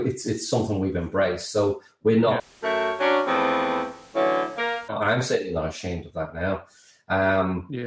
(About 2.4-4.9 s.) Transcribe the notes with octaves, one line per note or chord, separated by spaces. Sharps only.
F#2 A3 A#4 C#5 E5
F#3 C#4 D4
E2 F3 A3 B3 C4
D3 E3 F#3 A3 C#4 E4
A#3 A#4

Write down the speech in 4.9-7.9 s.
Yeah. I'm certainly not ashamed of that now. Um, yeah.